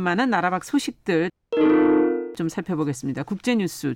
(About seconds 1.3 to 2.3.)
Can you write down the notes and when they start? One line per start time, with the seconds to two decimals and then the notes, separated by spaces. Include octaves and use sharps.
1.53 A#4
1.57 D#4
1.61 A4
1.65 C4
1.70 F4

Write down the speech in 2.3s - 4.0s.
좀 살펴보겠습니다. 국제뉴스